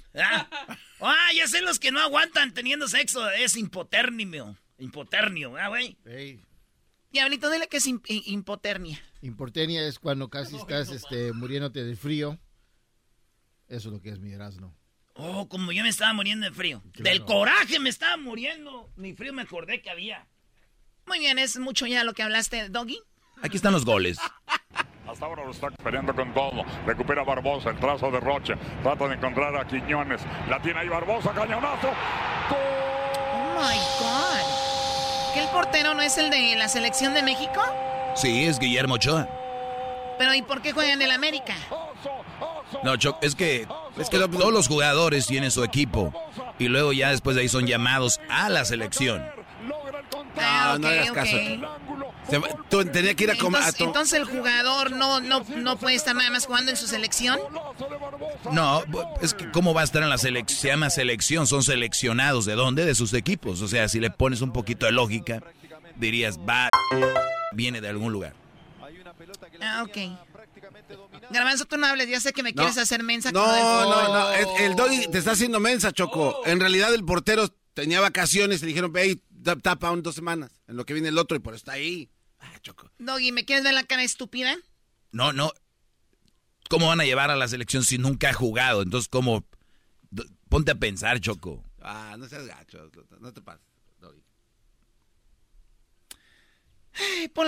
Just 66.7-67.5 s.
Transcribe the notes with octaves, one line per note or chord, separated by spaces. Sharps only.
C6
C3
C5
E5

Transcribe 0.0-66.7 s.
Ah. ah, ya sé los que no aguantan teniendo sexo. Es hipoternio. Hipoternio, ¿ah, güey? Ey, Diablito, dile que es im- hi- hipotermia. Importenia es cuando casi estás este, muriéndote de frío. Eso es lo que es mi Erasmo. Oh, como yo me estaba muriendo de frío. Claro. Del coraje me estaba muriendo. Ni frío me acordé que había. Muy bien, es mucho ya lo que hablaste, Doggy. Aquí están los goles. Hasta ahora lo está peleando con todo. Recupera Barbosa, el trazo de Rocha. Trata de encontrar a Quiñones. La tiene ahí Barbosa, cañonazo. Oh my God. ¿Que el portero no es el de la selección de México? Sí, es Guillermo Ochoa. Pero ¿y por qué juegan en el América? No, Choc, es que, es que todos los jugadores tienen su equipo y luego ya después de ahí son llamados a la selección. Ah, no, no hagas caso. Se va- tú tenía que ir a comer. Entonces, entonces el jugador no, no, no puede estar nada más jugando en su selección. No, es que cómo va a estar en la selección, se llama selección, son seleccionados de dónde, de sus equipos. O sea, si le pones un poquito de lógica, dirías, va,